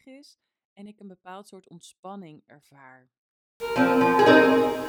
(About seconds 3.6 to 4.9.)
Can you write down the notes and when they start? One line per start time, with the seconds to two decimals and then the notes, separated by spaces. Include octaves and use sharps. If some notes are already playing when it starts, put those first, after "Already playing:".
Already playing: A#4
3.76 F3 C4
4.01 F3
4.19 G#4
4.26 C4 D#4 A#4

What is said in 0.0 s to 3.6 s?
is en ik een bepaald soort ontspanning ervaar.